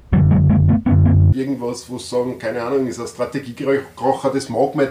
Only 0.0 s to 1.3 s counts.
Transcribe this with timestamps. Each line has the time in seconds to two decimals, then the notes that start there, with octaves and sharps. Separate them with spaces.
0.13 F#1 F#2 D3 F3 G3
0.31 F#3 G#3
0.49 G#3 A#3
0.69 A3 B3
0.86 F#1 B3 C#4
0.90 F#2 D3
1.05 A#3 C4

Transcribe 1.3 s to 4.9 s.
irgendwas, wo sie sagen, keine Ahnung, ist ein Strategiekrocher, das mag meine